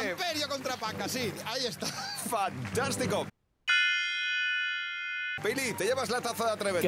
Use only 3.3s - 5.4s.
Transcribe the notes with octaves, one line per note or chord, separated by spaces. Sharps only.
F6 F#6 A6 C7 D#7 F#7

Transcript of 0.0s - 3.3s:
El Imperio contra Paca, sí, ahí está. Fantástico.